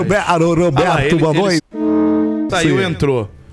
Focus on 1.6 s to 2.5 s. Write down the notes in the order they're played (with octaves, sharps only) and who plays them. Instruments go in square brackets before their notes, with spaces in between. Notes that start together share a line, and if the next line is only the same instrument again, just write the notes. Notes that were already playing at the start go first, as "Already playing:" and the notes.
[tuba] A3 [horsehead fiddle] D#4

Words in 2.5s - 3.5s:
saiu e entrou.